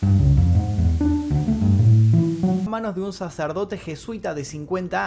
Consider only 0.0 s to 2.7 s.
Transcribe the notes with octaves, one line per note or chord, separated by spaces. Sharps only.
G2
C#2
F2
G#2
E2
D4
D2
A3
G2
A2
E3
F#3